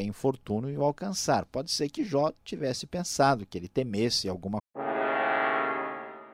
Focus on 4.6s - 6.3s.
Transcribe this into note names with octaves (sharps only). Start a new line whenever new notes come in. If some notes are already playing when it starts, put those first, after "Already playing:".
D#2 A2 C#3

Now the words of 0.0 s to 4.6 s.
infortúnio o alcançar. Pode ser que Jó tivesse pensado que ele temesse alguma